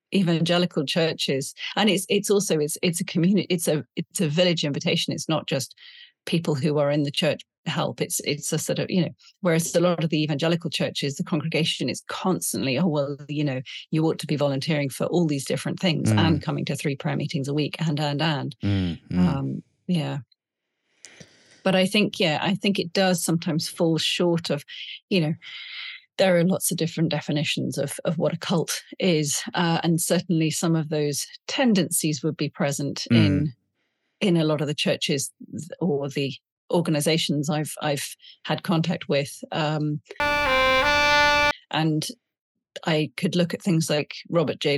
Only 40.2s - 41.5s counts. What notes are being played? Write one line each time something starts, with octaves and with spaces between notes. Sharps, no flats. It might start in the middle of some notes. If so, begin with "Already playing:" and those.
Already playing: D4
C4
D4